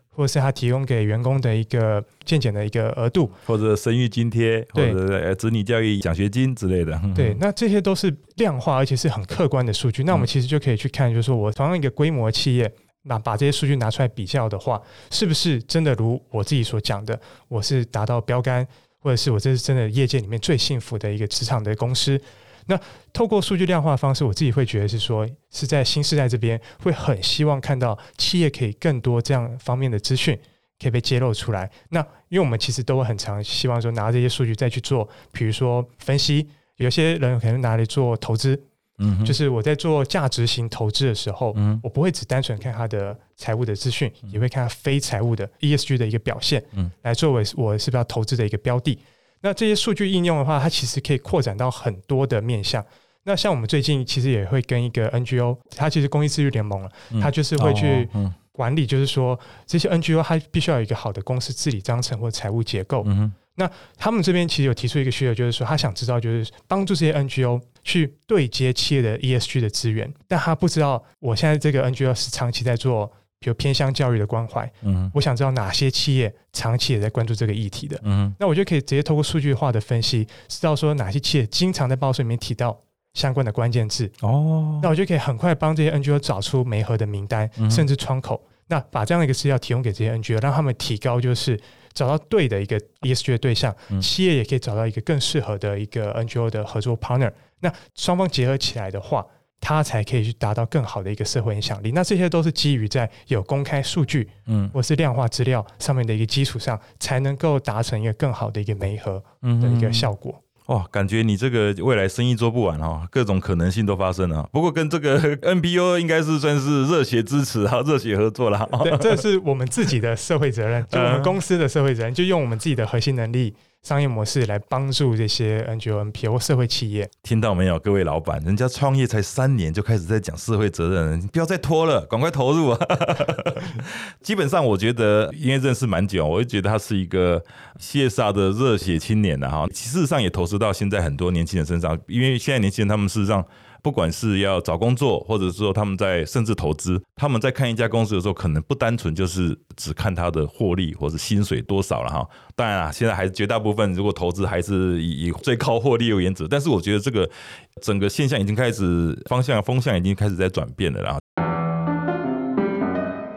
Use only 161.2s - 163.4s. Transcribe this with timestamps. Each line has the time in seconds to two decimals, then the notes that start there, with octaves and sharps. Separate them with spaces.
161.38 E2
161.87 D4
162.08 F4
162.24 C3
162.57 G3
162.81 F#2
162.95 D#5